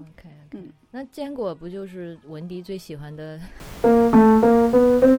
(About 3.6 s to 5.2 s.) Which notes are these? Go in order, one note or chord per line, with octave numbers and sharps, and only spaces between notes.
A#3
A3
A#3
B3
C4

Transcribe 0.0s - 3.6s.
OK，嗯，那坚果不就是文迪最喜欢的